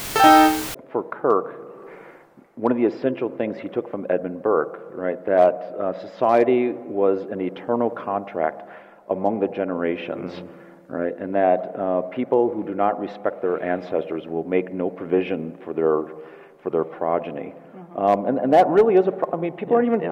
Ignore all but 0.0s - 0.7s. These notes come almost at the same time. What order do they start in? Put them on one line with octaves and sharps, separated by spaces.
A4 G5 D#4